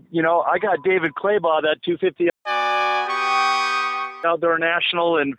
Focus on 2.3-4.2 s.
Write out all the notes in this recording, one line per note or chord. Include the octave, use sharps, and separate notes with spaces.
B3 F#4 D5 G#5
B3 G4 G5 C#6 D#6